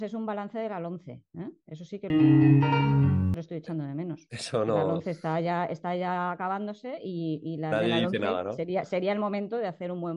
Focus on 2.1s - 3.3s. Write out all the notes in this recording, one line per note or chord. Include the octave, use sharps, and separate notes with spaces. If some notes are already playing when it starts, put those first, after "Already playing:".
Already playing: D#3
C#3
C#3
C#3 A#4
A#4
C#2
F#2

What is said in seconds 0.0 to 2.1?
es un balance de la LONCE. ¿eh? Eso sí que